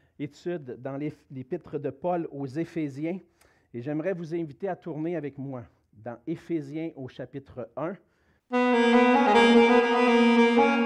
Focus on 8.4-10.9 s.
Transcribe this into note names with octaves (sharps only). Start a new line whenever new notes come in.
B3
A#3
B3
C#4
G#3
A#3
A#3
B3
A#3
B3
A#3
A#3
C#4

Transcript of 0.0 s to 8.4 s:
étude dans l'épître de Paul aux Éphésiens et j'aimerais vous inviter à tourner avec moi dans Éphésiens au chapitre 1.